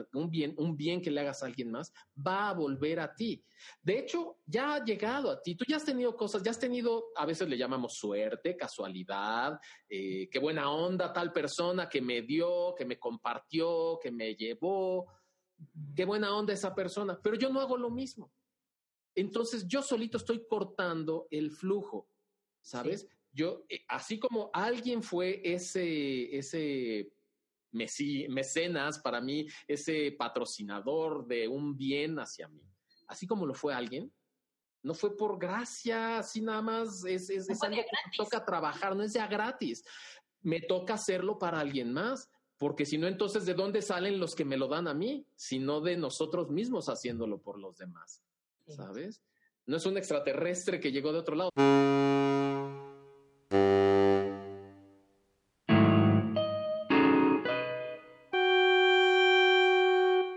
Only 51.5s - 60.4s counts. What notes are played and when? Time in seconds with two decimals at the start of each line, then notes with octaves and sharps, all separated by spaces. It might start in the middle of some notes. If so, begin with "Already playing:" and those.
51.58 C#3
53.52 G2
55.69 G#2 D#3 F#3 A3 E4
56.36 D#5
56.90 C#4 D#4 F#4 G#4 A4
57.45 B4 D#5
58.33 F#4 G5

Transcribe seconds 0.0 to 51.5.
un bien, un bien que le hagas a alguien más, va a volver a ti. De hecho, ya ha llegado a ti. Tú ya has tenido cosas, ya has tenido, a veces le llamamos suerte, casualidad, eh, qué buena onda tal persona que me dio, que me compartió, que me llevó. Qué buena onda esa persona. Pero yo no hago lo mismo. Entonces yo solito estoy cortando el flujo, ¿sabes? yo, eh, así como alguien fue ese, ese mecenas para mí, ese patrocinador de un bien hacia mí, así como lo fue alguien, no fue por gracia, así nada más, es, es, algo que me toca trabajar, no es ya gratis, me toca hacerlo para alguien más, porque si no, entonces, ¿de dónde salen los que me lo dan a mí? Sino de nosotros mismos haciéndolo por los demás, ¿sabes? No es un extraterrestre que llegó de otro lado,